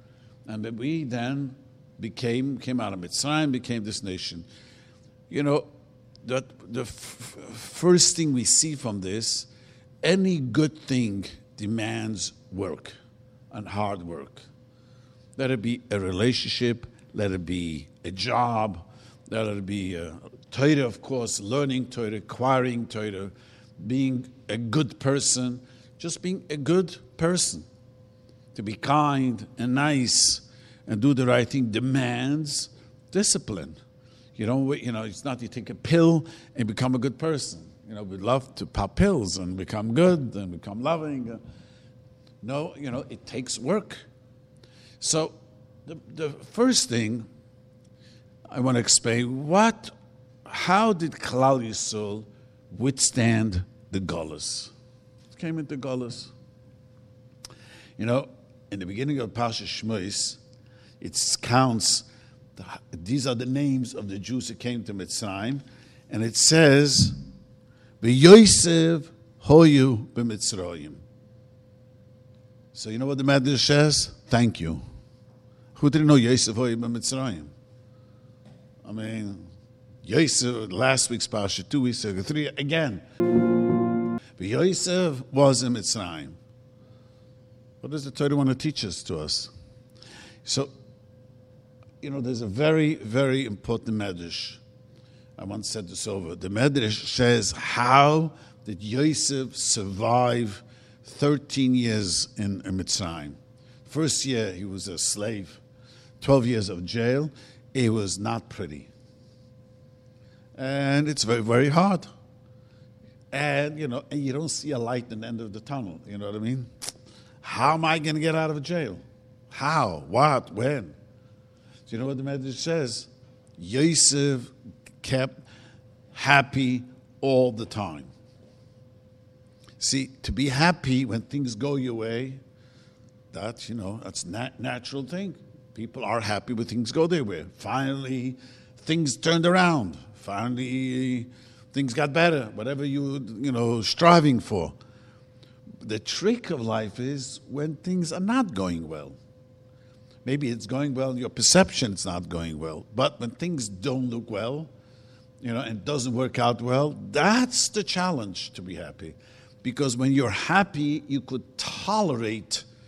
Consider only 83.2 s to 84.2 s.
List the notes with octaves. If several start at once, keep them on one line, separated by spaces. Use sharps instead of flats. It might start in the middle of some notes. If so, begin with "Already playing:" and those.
Already playing: A#2 F3 F4
A#2 F3
A#2 F3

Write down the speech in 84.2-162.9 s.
But Yosef was in Mitzrayim. What does the Torah want to teach us to us? So, you know, there's a very, very important medrash. I once said this over. The medrash says, How did Yosef survive 13 years in, in Mitzrayim? First year, he was a slave, 12 years of jail. It was not pretty. and it's very, very hard. And, you know, and you don't see a light in the end of the tunnel. You know what I mean? How am I going to get out of jail? How? What? When? Do you know what the Medrash says? Yosef kept happy all the time. See, to be happy when things go your way, that's, you know, that's nat- natural thing. People are happy when things go their way. Finally, things turned around. Finally, things got better. Whatever you, you know, striving for. The trick of life is when things are not going well. Maybe it's going well, your perception is not going well. But when things don't look well, you know, and doesn't work out well, that's the challenge to be happy. Because when you're happy, you could tolerate